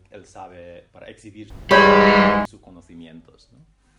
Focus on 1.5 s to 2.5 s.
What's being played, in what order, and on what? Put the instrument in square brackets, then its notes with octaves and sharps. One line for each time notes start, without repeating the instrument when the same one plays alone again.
[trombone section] G#2 E3 G#3 [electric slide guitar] G3 [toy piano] G4 C#5 D5 [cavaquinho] B5